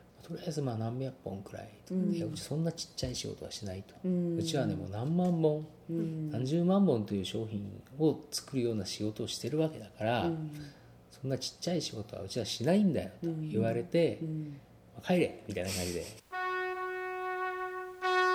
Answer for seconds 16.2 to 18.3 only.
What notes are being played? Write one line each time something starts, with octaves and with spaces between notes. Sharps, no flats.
F#4
F#4
F#4